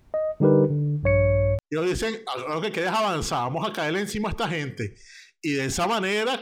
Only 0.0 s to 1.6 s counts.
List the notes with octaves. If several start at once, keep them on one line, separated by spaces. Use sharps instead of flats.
D#5
D3 G3 D#4 G4 A#4 B4
D3
A#1 G2 C#5 C#7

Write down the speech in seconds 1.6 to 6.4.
ellos dicen, lo que quieres avanzar, vamos a caerle encima a esta gente. Y de esa manera,